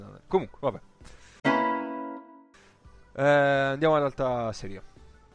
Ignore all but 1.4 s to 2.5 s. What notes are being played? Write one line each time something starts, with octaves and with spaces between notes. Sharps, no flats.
A#3 C#4 E4 B4 G#5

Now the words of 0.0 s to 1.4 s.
no? Comunque, vabbè.